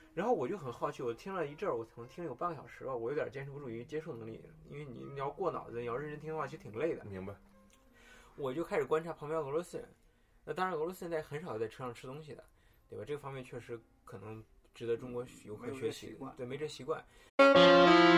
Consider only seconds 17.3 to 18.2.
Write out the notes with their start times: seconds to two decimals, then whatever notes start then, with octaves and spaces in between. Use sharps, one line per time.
17.39 C#4
17.55 F3 C#4
17.87 E4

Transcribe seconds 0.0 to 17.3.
然后我就很好奇，我听了一阵儿，我可能听了有半个小时吧，我有点坚持不住，因为接受能力，因为你你要过脑子，你要认真听的话，其实挺累的。明白。我就开始观察旁边俄罗斯人。那当然，俄罗斯现在很少在车上吃东西的，对吧？这个方面确实可能值得中国游客学习。对，没这习惯。